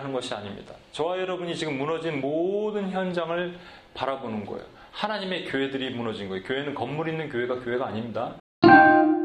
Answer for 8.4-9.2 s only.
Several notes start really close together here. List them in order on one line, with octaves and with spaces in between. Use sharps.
F4 G5 D#4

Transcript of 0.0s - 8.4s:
하는 것이 아닙니다. 저와 여러분이 지금 무너진 모든 현장을 바라보는 거예요. 하나님의 교회들이 무너진 거예요. 교회는 건물 있는 교회가 교회가 아닙니다.